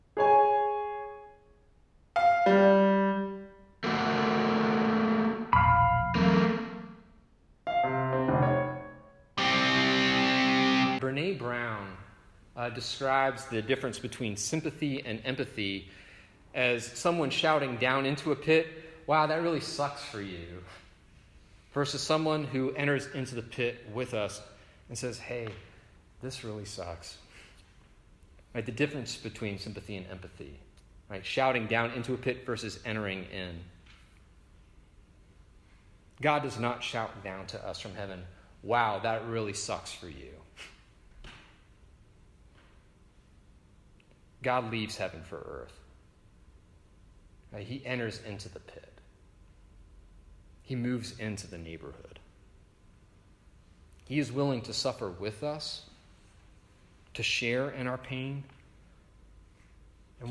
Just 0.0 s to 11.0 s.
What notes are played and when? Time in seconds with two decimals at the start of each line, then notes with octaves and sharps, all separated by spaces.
0.17 G#4 C#5 G#5
2.16 F5
2.46 G3
3.84 A3 A#3 F#4
5.53 E1 A#1 F5 B5
6.15 E3 F#3 A3 A#3 C4
7.67 F5
7.84 C3
8.13 C4
8.28 F1
8.42 C#5
9.38 G3 C4